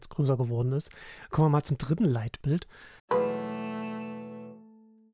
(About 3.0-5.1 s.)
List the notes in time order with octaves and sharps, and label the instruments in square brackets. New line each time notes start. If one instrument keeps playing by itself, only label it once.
[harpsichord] B1 E2 [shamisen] G#3 B4 [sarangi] A3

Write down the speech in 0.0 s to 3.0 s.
jetzt größer geworden ist. Kommen wir mal zum dritten Leitbild.